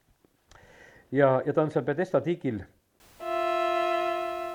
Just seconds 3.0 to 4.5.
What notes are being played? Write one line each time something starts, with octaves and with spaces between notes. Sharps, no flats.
F4 E5